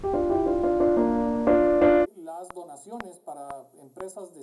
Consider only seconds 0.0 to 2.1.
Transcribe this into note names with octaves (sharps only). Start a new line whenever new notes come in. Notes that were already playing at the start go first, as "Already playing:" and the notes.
G4
D4 F4
E4 G4
D4 F4
D4 F4
D4 F4
A#3 D4
D4 F4
D4 F4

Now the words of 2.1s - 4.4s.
las donaciones para empresas de